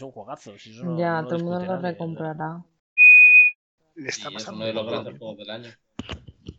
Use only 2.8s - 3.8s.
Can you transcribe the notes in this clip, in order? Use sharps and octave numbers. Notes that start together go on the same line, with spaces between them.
D#7